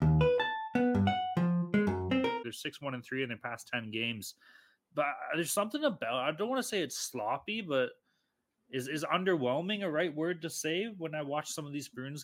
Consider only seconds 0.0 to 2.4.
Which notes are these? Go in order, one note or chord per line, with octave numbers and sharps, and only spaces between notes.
D#2
B4
A5
B3
G2
F#5
F3
G#3
F#2
C4
A#4